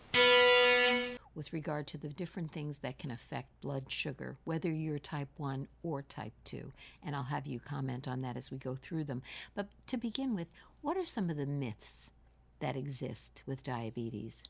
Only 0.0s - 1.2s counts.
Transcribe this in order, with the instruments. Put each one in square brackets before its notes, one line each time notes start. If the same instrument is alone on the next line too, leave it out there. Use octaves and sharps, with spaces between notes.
[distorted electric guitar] B3 [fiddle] B4 F6